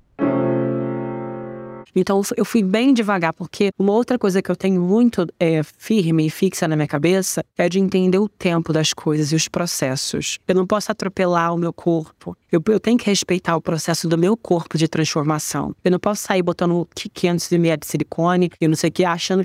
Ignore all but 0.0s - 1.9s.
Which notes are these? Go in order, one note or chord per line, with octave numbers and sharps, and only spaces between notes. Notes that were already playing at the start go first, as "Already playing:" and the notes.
C3 F3 A3 C#4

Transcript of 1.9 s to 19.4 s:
Então eu fui bem devagar, porque uma outra coisa que eu tenho muito é, firme e fixa na minha cabeça é de entender o tempo das coisas e os processos. Eu não posso atropelar o meu corpo. Eu, eu tenho que respeitar o processo do meu corpo de transformação. Eu não posso sair botando 500 ml de silicone e não sei o que, achando